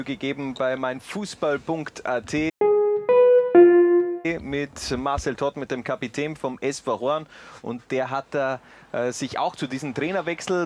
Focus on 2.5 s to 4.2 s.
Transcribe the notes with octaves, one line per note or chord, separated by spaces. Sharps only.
G#4
B4
F4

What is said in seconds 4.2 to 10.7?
mit Marcel Todd, mit dem Kapitän vom SV Horn. Und der hat da äh, sich auch zu diesem Trainerwechsel